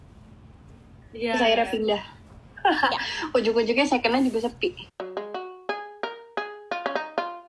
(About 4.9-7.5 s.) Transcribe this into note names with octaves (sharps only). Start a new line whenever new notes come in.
F#3
G#3
F#4
G#4
A#4
G#4
F4
C#4
D#4
F4